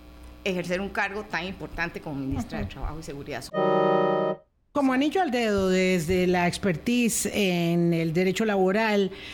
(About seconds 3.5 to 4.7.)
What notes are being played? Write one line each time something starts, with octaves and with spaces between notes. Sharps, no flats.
D#3 F#3 G3 D#5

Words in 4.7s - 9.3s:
Como anillo al dedo, desde la expertise en el derecho laboral